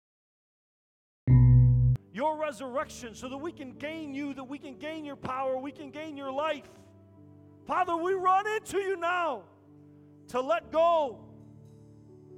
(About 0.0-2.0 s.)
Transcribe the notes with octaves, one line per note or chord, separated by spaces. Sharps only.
A#1 B2